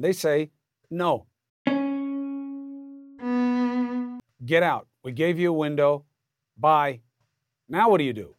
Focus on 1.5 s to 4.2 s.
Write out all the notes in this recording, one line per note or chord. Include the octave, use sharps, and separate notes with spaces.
C#4
B3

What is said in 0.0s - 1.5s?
They say no,